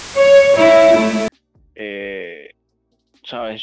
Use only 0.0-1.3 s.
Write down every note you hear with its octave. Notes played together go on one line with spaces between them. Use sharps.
C#5
E4
A3